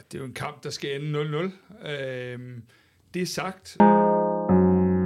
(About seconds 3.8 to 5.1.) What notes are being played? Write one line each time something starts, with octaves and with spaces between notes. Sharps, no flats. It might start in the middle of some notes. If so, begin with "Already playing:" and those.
Already playing: F3 G#3 D#4
F#2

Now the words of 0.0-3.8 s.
det er jo en kamp, der skal ende 0-0. Øh, det sagt,